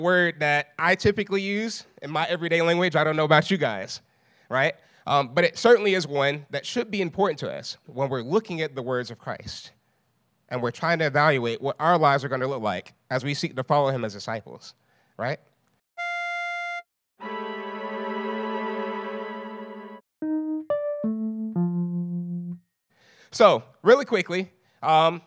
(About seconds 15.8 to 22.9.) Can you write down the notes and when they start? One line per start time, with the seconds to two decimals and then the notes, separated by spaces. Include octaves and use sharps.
15.98 F5
17.21 G#3 A3 G4 A4 C#5 B5
20.22 D#4
20.70 D5
21.04 A3
21.56 F3